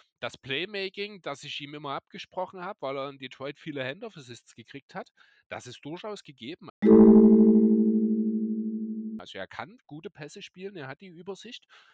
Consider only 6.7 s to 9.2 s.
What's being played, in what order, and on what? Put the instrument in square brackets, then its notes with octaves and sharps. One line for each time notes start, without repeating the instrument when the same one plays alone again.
[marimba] G#3 A3 E4 G4 A4